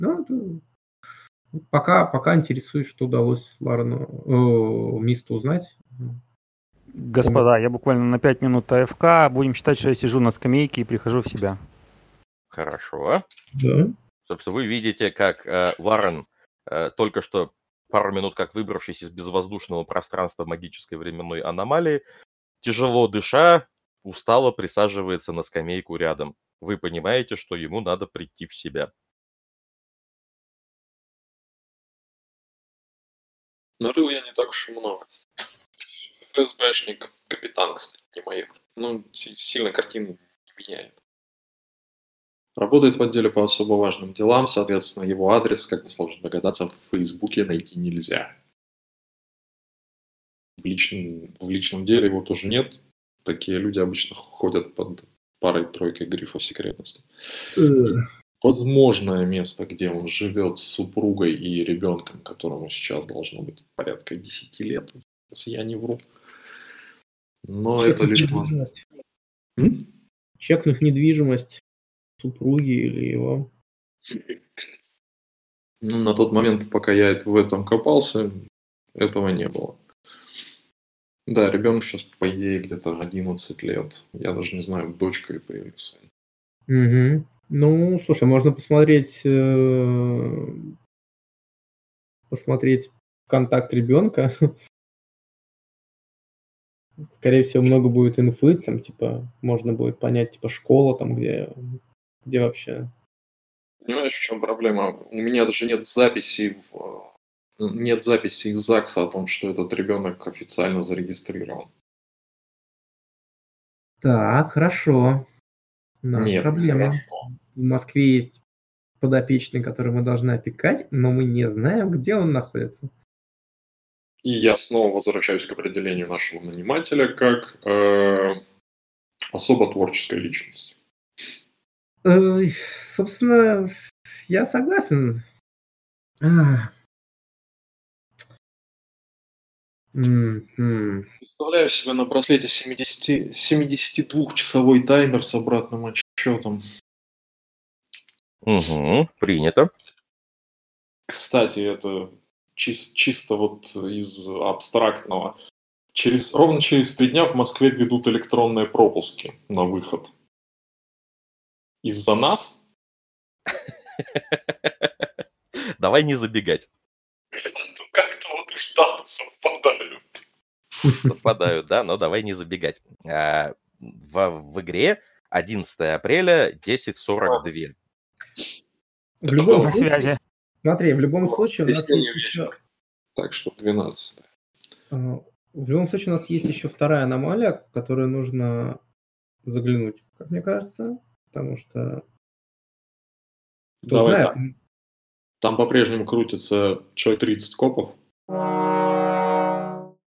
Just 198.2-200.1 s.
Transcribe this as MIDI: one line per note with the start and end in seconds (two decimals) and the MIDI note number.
198.30 199.87 51
198.30 199.87 54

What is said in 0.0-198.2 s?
Ну, пока, пока интересует, что удалось Ларену, э, Мисту узнать. Господа, я буквально на 5 минут АФК. Будем считать, что я сижу на скамейке и прихожу в себя. Хорошо. Да. Собственно, вы видите, как э, Варен э, только что пару минут как выбравшись из безвоздушного пространства магической временной аномалии, тяжело дыша, устало присаживается на скамейку рядом. Вы понимаете, что ему надо прийти в себя. Нарыл я не так уж и много. ФСБшник, капитан, кстати, не майор. Ну, сильно картины не меняет. Работает в отделе по особо важным делам, соответственно, его адрес, как несложно догадаться, в Фейсбуке найти нельзя. В личном, в личном деле его тоже нет. Такие люди обычно ходят под парой-тройкой грифов секретности. Э. Возможное место, где он живет с супругой и ребенком, которому сейчас должно быть порядка 10 лет, если я не вру. Но Чекнуть это лишь... Недвижимость. Чекнуть недвижимость супруги или его. Ну, на тот момент, пока я в этом копался, этого не было. Да, ребенок сейчас, по идее, где-то 11 лет. Я даже не знаю, дочка это или сын. Угу. Ну, слушай, можно посмотреть, э, посмотреть контакт ребенка. Скорее всего, много будет инфы, там, типа, можно будет понять, типа, школа, там, где, где вообще. Понимаешь, в чем проблема? У меня даже нет записи в нет записи из ЗАГСа о том, что этот ребенок официально зарегистрирован. Так, хорошо. У нас Нет, проблема. Хорошо. В Москве есть подопечный, который мы должны опекать, но мы не знаем, где он находится. И я снова возвращаюсь к определению нашего нанимателя как э, особо творческой личности. Э, собственно, я согласен. А, Mm-hmm. Представляю себе на браслете 70, 72-часовой таймер с обратным отсчетом. Угу, принято. Кстати, это чис- чисто вот из абстрактного. Через, ровно через три дня в Москве ведут электронные пропуски на выход. Из-за нас? Давай не забегать. даты совпадают. Совпадают, да, но давай не забегать. А, в, в игре 11 апреля 10.42. В любом случае, смотри, в любом случае у нас есть еще... Так что 12. А, в любом случае у нас есть еще вторая аномалия, в которую нужно заглянуть, как мне кажется, потому что кто Давай знает... Так. Там по-прежнему крутится человек 30 копов,